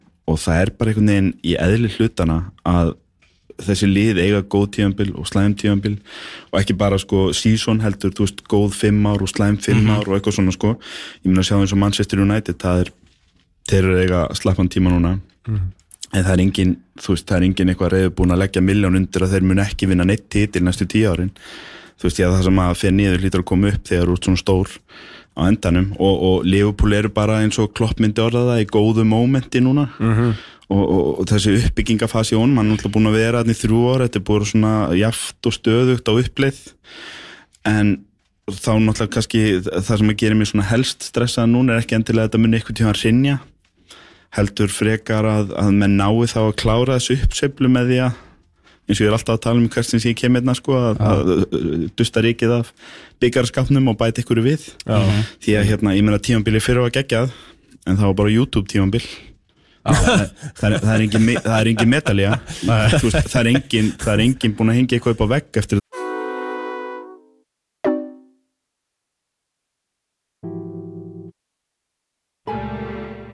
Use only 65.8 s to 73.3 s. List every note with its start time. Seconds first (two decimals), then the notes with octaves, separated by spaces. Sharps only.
65.94 C4 D#4 F#4 A4 B4
67.84 C4 D#4 F#4 D5
70.43 G#2 E3 F3 E4 F#4 G4
72.47 C#2 A#2 G3 A3 A4 A#4 G#5 B5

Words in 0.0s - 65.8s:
Og það er bara einhvern veginn í eðli hlutana að þessi lið eiga góð tíðanbil og slæm tíðanbil og ekki bara sko season heldur, þú veist, góð fimm ár og slæm fimm ár og eitthvað svona sko. Ég meina að sjá eins og Manchester United það er, þeir eru eiga slappan tíma núna. En það er engin, þú veist, það er engin eitthvað reyður búin að leggja miljón undir að þeir mun ekki vinna neitt titil næstu tíu árin þú veist, ég að það sem að fyrir niður lítur að koma upp þegar ert svona stór á endanum og, og Liverpool eru bara eins og klopp myndi orða það í góðu mómenti núna. Mhm. og, og, og þessi uppbyggingafasi í honum, hann er náttúrulega búin að vera þarna í þrjú ár, þetta er búin svona jaft og stöðugt á uppleið. En þá náttúrulega kannski það sem að gera mér svona helst stressað núna er ekki endilega að þetta muni eitthvað tíma að rinja heldur frekar að, að menn nái þá að klára þessu uppseflu með því að eins og ég er alltaf að tala um hvert sem ég kem hérna sko að, að, að dusta ríkið af byggarskapnum og bæta ykkur við. Já. því að hérna, ég meina tímambili fyrir var geggjað en það var bara YouTube tímambil það, það, er, það er engin, það er engin veist, það er engin það er engin búin að hengja eitthvað upp á vegg eftir